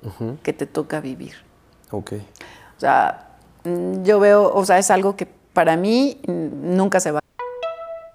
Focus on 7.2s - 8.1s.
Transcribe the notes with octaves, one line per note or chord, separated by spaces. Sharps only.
B4
E5